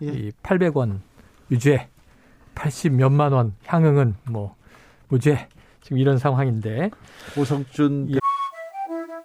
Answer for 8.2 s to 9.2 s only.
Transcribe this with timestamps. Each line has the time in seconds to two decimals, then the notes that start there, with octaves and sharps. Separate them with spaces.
8.23 C#6
8.53 E5
8.73 G5
8.87 E4
9.07 E4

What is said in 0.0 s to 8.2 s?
예. 이 800원 유죄, 80 몇만 원 향응은 뭐 무죄. 지금 이런 상황인데 오성준 예.